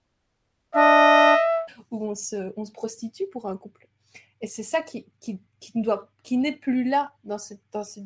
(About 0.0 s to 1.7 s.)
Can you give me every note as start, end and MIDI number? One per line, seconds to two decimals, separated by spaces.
0.75 1.34 62
0.75 1.45 75
0.75 1.64 76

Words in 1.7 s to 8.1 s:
ou on se, on se prostitue pour un couple. Et c'est ça qui, qui, qui, doit, qui n'est plus là dans cette, dans cette